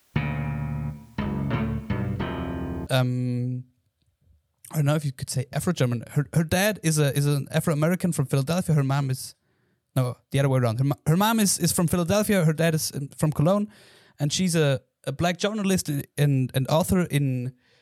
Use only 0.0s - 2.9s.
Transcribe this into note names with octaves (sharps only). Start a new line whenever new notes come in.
D2 A#2 C#3
F#1 C#2
C#2 A2 A3
B1 G2
D1 F2 C3 F3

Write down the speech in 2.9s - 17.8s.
Um, I don't know if you could say Afro German. Her her dad is a is an Afro American from Philadelphia. Her mom is no the other way around. Her, her mom is is from Philadelphia. Her dad is from Cologne, and she's a, a black journalist and and author in